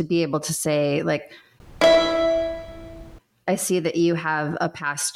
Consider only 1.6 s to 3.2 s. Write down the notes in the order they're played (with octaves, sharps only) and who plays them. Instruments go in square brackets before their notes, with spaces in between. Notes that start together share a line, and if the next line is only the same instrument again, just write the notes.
[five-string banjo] E4 E5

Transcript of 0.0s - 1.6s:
be able to say like